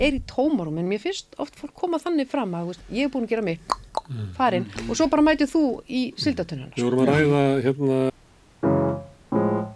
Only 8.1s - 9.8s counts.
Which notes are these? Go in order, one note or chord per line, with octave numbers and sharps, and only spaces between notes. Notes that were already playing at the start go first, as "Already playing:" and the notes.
F#2 C#3 E3 G#3
A2 F3 G#3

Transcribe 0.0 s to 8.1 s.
er í tómarum en mér finnst oft fólk koma þannig fram að veist, ég er búin að gera mig farinn og svo bara mætið þú í sildatunnan Við vorum að ræða hérna,